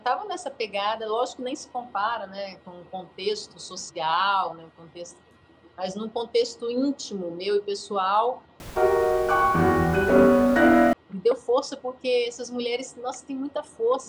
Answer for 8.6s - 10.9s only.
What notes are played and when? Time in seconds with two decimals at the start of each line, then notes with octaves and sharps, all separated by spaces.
8.76 F#4 G4 A#4 D#5
9.29 G5 C#6 D6 F#6
9.54 E2 F#4
9.92 G3 F#6 D#7
10.08 G3 B3 C#4 A4
10.56 B3 D4 E4 F5 F#6 A#6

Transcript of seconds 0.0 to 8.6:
Estava nessa pegada, lógico que nem se compara, né, com o contexto social, né, o contexto mas num contexto íntimo, meu e pessoal,